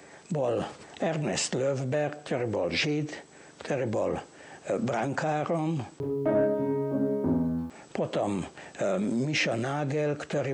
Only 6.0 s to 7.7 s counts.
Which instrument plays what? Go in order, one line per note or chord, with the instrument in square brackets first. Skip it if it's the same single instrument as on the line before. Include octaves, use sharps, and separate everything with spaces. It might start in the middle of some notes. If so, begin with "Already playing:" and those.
Already playing: [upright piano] C#3
G#3 C#4 D#4
C#3
G#3 C#4
E2